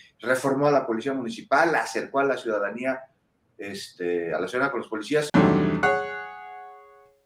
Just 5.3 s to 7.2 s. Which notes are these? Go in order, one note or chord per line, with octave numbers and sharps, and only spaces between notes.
E2 G2 C3 D#3 F#3 A3
G#4 C#5 F#5 F#6